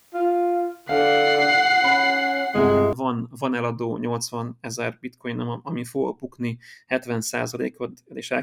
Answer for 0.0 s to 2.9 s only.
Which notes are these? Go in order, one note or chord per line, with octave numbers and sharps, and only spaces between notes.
F4
D3 F5 F#5 C7
C#4 B5
G1 C3 G#3 E5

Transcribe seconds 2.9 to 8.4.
van, van eladó 80 ezer bitcoin, ami fog bukni 70 ot és el